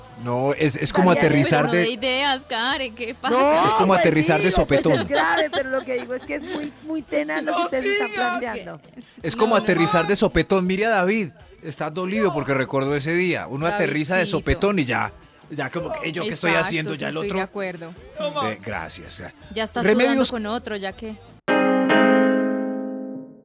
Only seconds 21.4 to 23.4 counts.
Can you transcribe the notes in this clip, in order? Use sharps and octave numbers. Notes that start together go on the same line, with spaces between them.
G3 C4 D#4 G#4
G#3 A3 C4 D#4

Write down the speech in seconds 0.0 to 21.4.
No, es, es como aterrizar no de de... ideas, Karen, ¿qué pasa? No, Es como pues aterrizar de sopetón. Pues es grave, pero lo que digo es que es muy, muy tenaz lo que No ustedes están planteando. Es como No, no. aterrizar de sopetón. Mire a David, está dolido porque recordó ese día. Uno aterriza de sopetón y ya. Ya como que, "Ey, ¿yo qué estoy haciendo? sí, Ya el estoy otro... de acuerdo. Gracias. gra- Ya está Remedios- sudando con otro, ya que...